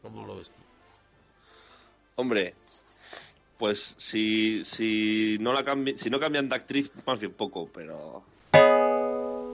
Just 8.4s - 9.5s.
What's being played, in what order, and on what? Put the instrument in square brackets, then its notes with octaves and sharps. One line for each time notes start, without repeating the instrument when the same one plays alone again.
[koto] B3 G#4 [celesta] C#5 D#5 G#5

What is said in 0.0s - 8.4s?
¿Cómo lo ves tú? Hombre, pues si, si no la cambi- si no cambian de actriz, más bien poco, pero